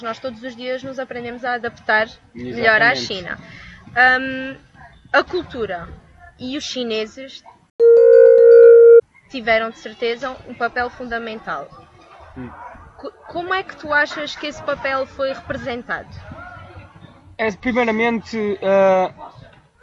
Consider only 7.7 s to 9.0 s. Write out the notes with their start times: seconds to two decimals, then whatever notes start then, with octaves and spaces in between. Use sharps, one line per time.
7.80 A#4
7.97 C5
8.13 C5
8.26 C5
8.38 A#4
8.51 C5
8.63 A#4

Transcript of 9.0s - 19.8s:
tiveram de certeza um papel fundamental. Hum. Como é que tu achas que esse papel foi representado? É, primeiramente, uh,